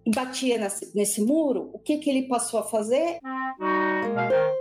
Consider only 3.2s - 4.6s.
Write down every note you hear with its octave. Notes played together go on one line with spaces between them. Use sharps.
C4
G3 D#4 F#4
G#3 A#3
B2 F5
D#3 C5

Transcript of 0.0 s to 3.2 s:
E batia nesse, nesse muro, o que que ele passou a fazer?